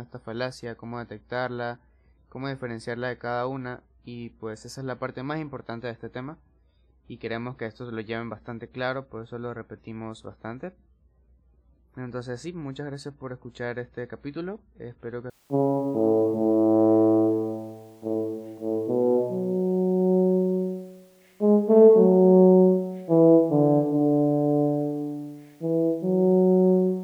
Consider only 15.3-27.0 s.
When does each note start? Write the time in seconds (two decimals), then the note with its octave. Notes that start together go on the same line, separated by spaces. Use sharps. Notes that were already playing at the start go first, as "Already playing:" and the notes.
15.51 C#3
15.94 A2
16.35 A2
18.04 A2
18.60 A2
18.88 B2
19.30 F#3
21.41 G#3
21.69 A3
21.96 F#3
23.09 E3
23.51 D3
23.93 D3
25.62 E3
26.03 F#3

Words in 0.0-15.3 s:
esta falacia, cómo detectarla, cómo diferenciarla de cada una y pues esa es la parte más importante de este tema y queremos que esto lo lleven bastante claro, por eso lo repetimos bastante. Entonces sí, muchas gracias por escuchar este capítulo, espero que